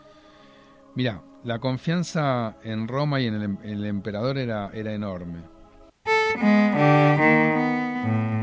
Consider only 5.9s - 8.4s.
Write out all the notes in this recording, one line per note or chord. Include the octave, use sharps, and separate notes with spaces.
A4
G#3 B3
D3 G4
D#3 A#3
B3
A2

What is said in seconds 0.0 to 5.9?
Mira, la confianza en Roma y en el, en el emperador era, era enorme,